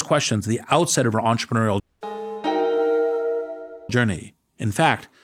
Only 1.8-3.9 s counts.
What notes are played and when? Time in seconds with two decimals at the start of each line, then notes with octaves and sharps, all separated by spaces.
2.03 G#3 A4
2.44 D#4 F#4 A#4 E5 G5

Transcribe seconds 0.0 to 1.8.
questions at the outset of her entrepreneurial